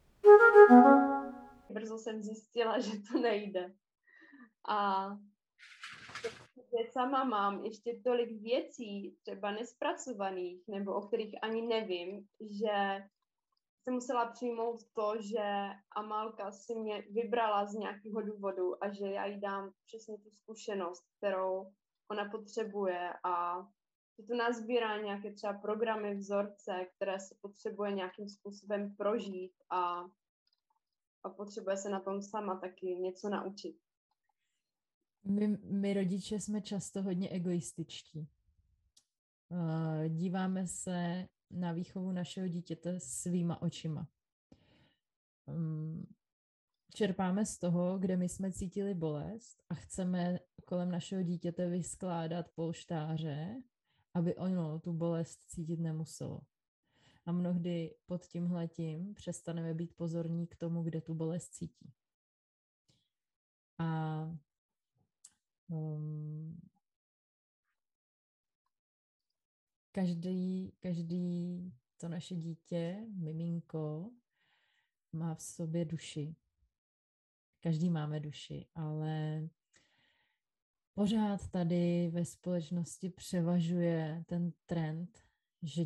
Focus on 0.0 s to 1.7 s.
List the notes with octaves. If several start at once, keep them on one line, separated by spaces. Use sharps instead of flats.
G#4
A#4
G#4
B3
C#4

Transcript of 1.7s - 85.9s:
brzo jsem zjistila, že to nejde. A že sama mám ještě tolik věcí, třeba nespracovaných, nebo o kterých ani nevím, že jsem musela přijmout to, že Amalka si mě vybrala z nějakého důvodu a že já jí dám přesně tu zkušenost, kterou ona potřebuje a že to nazbírá nějaké třeba programy, vzorce, které se potřebuje nějakým způsobem prožít a, a potřebuje se na tom sama taky něco naučit. My, my rodiče jsme často hodně egoističtí. Uh, díváme se na výchovu našeho dítěte svýma očima. Um, čerpáme z toho, kde my jsme cítili bolest a chceme kolem našeho dítěte vyskládat polštáře, aby ono tu bolest cítit nemuselo. A mnohdy pod tímhletím přestaneme být pozorní k tomu, kde tu bolest cítí. A um, každý, každý to naše dítě, miminko, má v sobě duši. Každý máme duši, ale pořád tady ve společnosti převažuje ten trend, že